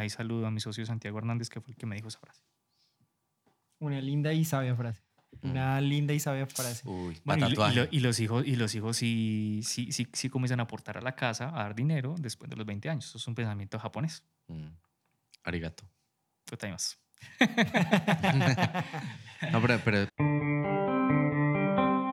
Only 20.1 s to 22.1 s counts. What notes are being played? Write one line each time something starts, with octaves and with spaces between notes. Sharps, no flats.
D3
D3
G3
C4
D3
D3
G3
C4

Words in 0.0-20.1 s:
ahí saludo a mi socio Santiago Hernández, que fue el que me dijo esa frase. Una linda y sabia frase. Mm. Una linda y sabia frase. Uy, y, los hijos, y los hijos sí, sí, sí, sí, comienzan a aportar a la casa, a dar dinero después de los 20 años. Eso es un pensamiento japonés. Mm. Arigato. más. no, pero, pero,